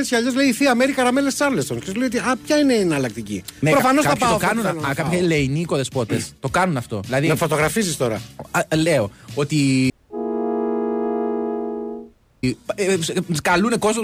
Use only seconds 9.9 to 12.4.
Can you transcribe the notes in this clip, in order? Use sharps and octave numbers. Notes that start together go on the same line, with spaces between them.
A#3 E4 F4 G#4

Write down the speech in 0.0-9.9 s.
έτσι αλλιώς λέει η θεία Μέρη καραμέλες Τσάρλεστον. Και σου λέει ότι α, ποια είναι η εναλλακτική; Ναι, Προφανώς κα- θα κάποιοι πάω. το κάνουν. αυτό που θέλω Α, να κάποιοι πάω. ελεηνοί οικοδεσπότε το κάνουν αυτό. Δηλαδή, Να φωτογραφίζεις τώρα. Α, λέω ότι